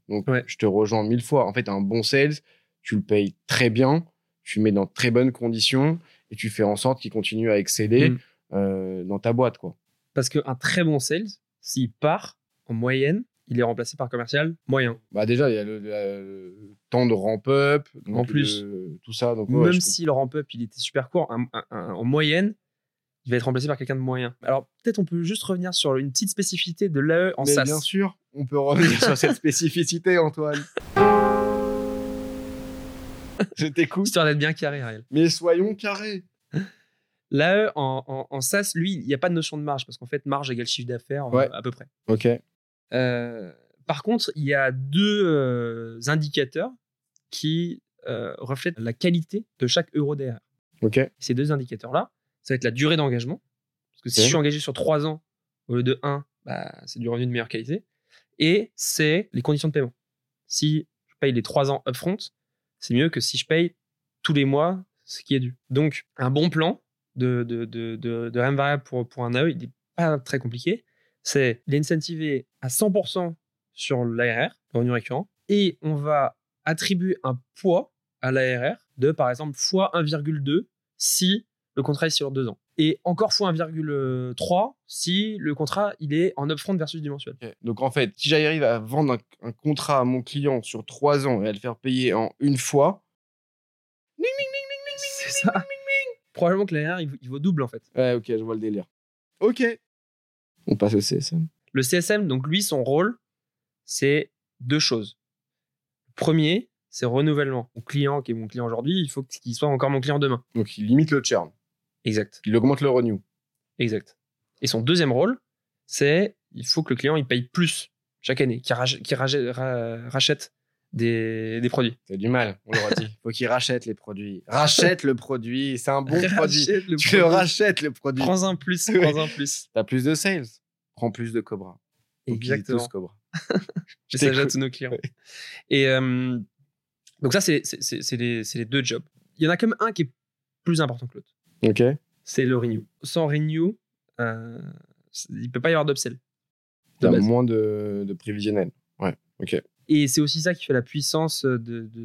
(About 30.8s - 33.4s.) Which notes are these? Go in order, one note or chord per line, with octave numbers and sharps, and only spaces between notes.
G#3 C4 G4